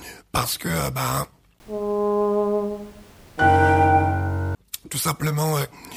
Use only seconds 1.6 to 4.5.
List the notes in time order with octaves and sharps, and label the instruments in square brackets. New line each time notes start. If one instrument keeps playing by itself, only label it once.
[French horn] G#3
[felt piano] F#1 F#6 [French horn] D#3 [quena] G5